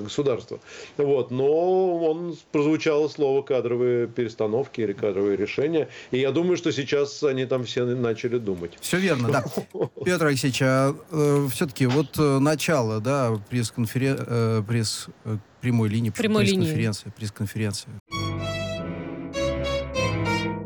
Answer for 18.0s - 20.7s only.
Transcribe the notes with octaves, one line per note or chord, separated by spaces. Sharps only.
G1 G2 E3 C#6
E5
F2 C#3 E3
C#2 C3 E3 C#5
C#5
A#1 G#2 E3 C5
A#4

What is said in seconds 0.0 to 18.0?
от государства. Вот. Но он прозвучало слово кадровые перестановки или кадровые решения. И я думаю, что сейчас они там все начали думать. Все верно, да. Петр Алексеевич, а э, все-таки вот э, начало, да, пресс-конференции, э, пресс прямой линии, прямой пресс-конференция, пресс-конференция.